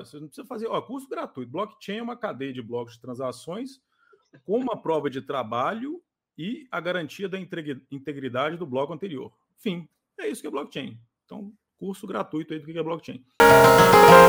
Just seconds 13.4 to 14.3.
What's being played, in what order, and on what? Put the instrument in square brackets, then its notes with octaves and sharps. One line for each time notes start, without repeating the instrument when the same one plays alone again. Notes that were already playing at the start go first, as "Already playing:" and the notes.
Already playing: [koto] G#3 C#4 [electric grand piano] A#4
[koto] C3
C4
F#3
[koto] C4 [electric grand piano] G#4
[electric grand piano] A#4
[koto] F3 [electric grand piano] C5